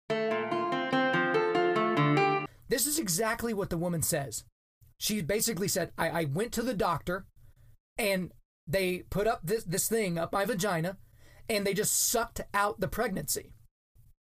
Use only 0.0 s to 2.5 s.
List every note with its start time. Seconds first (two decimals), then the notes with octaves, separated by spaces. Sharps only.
0.10 A3
0.31 A#2
0.51 F4
0.72 C4
0.93 C4
1.13 F3
1.34 A4
1.55 F4
1.76 A3
1.97 D3
2.17 G4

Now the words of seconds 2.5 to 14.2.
This is exactly what the woman says. She basically said, I, I went to the doctor and they put up this, this thing up my vagina and they just sucked out the pregnancy.